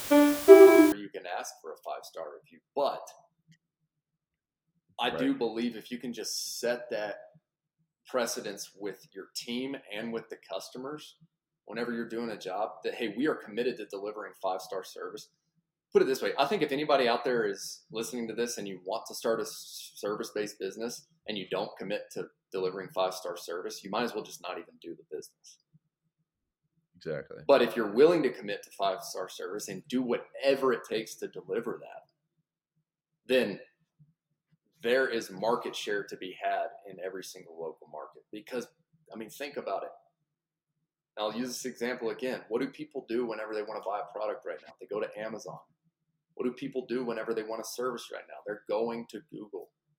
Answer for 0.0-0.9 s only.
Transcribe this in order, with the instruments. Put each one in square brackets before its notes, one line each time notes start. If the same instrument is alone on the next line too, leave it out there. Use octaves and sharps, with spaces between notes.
[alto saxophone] D4
[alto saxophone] E4 [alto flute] G4
[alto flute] G4
[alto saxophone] E4 [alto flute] F4
[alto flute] D#4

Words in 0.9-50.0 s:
you can ask for a five star review. But I do believe if you can just set that precedence with your team and with the customers, whenever you're doing a job, that hey, we are committed to delivering five star service. Put it this way: I think if anybody out there is listening to this and you want to start a service based business and you don't commit to delivering five star service, you might as well just not even do the business. exactly But if you're willing to commit to five star service and do whatever it takes to deliver that, then there is market share to be had in every single local market. Because, I mean, think about it. I'll use this example again. What do people do whenever they want to buy a product right now? They go to Amazon. What do people do whenever they want a service right now? They're going to Google